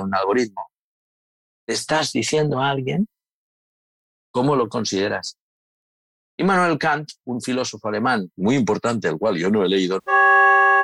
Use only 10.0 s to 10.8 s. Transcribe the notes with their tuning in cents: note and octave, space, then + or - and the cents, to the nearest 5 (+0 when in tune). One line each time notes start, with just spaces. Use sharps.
G4 +0 C#5 +0